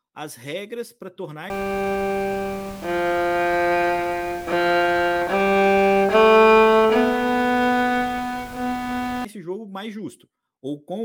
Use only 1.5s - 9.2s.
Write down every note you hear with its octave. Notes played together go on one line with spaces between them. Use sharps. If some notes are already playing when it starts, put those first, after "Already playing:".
Already playing: G3
F3
F3
G3
A3
B3
B3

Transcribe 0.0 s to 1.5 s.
as regras para tornar